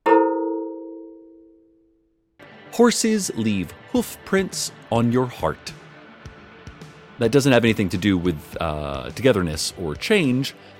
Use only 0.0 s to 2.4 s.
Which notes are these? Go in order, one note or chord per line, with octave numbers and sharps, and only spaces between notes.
E4 G4 A4 A#4 C5 A#5